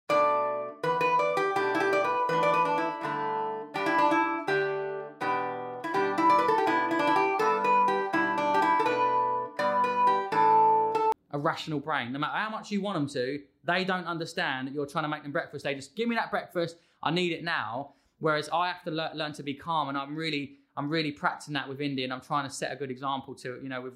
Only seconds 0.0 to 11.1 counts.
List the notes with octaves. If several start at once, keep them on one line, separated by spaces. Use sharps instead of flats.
B2 A3 D4 D5
E2 E3 B4
B4
D5
G4
B2 A3 D4 G4
E4
G4
D5
B4
E2 E3 A3 D4 B4
D5
B4
D4
E4
G2 D3 A3
G2 G3 D4 G4
E4
D4
E4
D3 A3 D4 G4
E2 B2 B3 D4 G4
E4
B2 G3 D4 G4
E4
D5
B4
A4
G4
B2 B3 D4 E4
E4
D4
E4
G4
G2 G3 B3 D4 A4
B4
G4
B2 G3 D4 E4
D4
G4
E4
A4
B2 A3 D4 B4
B2 G3 B3 D5
B4
G4
A2 E3 A3 D4 A4
A4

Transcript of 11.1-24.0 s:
a rational brain. No matter how much you want them to, they don't understand that you're trying to make them breakfast. They just give me that breakfast. I need it now. Whereas I have to le- learn to be calm, and I'm really, I'm really practicing that with Indy, and I'm trying to set a good example to, you know, with